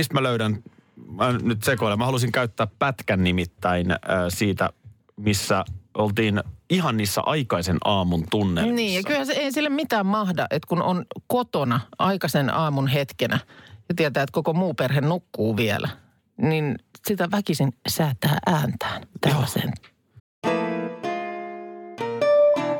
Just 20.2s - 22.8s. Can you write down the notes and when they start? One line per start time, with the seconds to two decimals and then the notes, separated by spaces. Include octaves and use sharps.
20.44 F3 A3 A#3 E4 B4
21.03 G#3 F4
21.98 A#2 A#4
22.21 D5
22.56 B2 E3 D4 E4